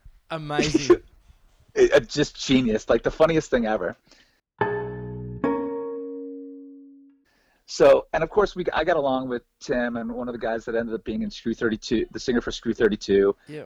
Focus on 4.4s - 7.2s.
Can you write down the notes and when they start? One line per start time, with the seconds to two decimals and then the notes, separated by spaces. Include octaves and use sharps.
4.61 B1 G#4 A5
5.44 C#4 A#4